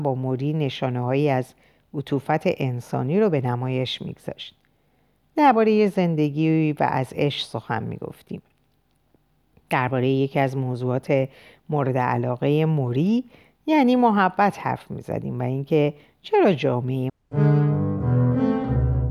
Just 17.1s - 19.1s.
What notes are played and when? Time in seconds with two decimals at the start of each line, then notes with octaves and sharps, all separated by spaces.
17.33 D3 G#3
17.69 G2
18.00 E2 B2
18.34 A3 C4
18.66 C#2 B2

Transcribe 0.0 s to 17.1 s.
با موری نشانه هایی از عطوفت انسانی رو به نمایش میگذاشت. درباره زندگی و از عشق سخن می گفتیم. درباره یکی از موضوعات مورد علاقه موری یعنی محبت حرف می زدیم و اینکه چرا جامعه